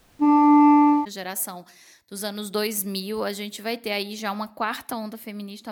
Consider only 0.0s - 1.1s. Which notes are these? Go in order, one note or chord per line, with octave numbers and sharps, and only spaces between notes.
D4